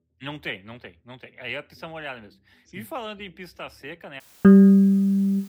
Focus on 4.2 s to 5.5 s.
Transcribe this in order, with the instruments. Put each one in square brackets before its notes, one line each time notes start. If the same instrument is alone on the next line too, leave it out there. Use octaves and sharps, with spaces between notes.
[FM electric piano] G3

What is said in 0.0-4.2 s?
Não tem, não tem, não tem. Aí é a pista molhada mesmo. Sim. E falando em pista seca, né?